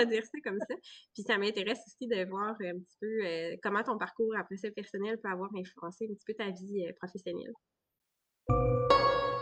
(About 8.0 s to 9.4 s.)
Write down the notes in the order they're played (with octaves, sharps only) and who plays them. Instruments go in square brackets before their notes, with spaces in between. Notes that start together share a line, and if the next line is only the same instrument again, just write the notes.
[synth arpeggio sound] G#1 B2 D6 [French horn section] B4 C5
[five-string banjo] C#5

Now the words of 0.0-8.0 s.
dire ça comme ça. Puis ça m'intéresse aussi de voir un petit peu euh, comment ton parcours après ça personnel peut avoir influencé un petit peu ta vie euh, professionnelle.